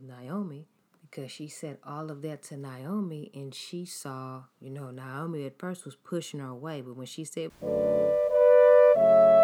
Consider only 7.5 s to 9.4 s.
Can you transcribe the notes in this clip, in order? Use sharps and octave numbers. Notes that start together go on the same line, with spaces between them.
F#2 D3 F#3 A3 B4 D5
B4 D5
C#3 F#3 A3 C#5 E5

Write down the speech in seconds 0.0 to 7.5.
Naomi because she said all of that to Naomi, and she saw, you know, Naomi at first was pushing her away, but when she said